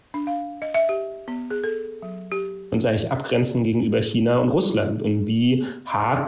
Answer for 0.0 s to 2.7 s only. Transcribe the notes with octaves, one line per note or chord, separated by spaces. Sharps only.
D4
F5
D#5
E5
G4
B3
G#4
A4
F#3
G4